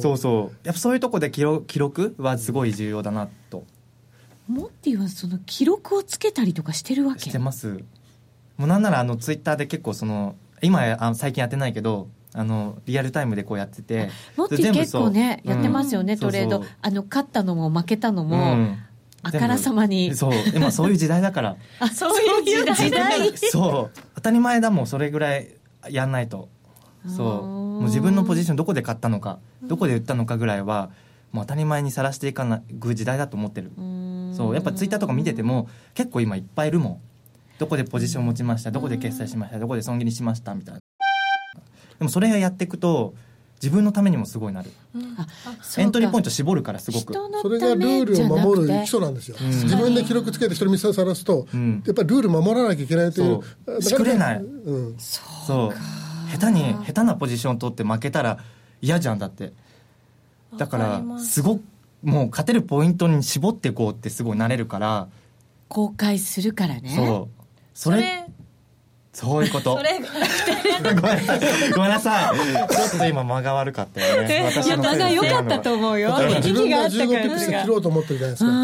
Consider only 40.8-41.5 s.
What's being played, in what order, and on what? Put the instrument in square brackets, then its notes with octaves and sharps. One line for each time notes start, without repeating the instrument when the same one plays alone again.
[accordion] G5